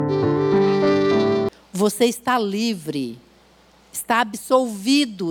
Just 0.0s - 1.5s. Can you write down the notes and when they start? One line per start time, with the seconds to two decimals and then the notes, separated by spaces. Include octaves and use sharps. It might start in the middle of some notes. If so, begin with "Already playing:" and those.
Already playing: D3 C4
0.08 G4
0.23 D3 F4
0.37 G4
0.52 G3
0.82 D4
1.11 A2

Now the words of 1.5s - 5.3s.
você está livre, está absolvido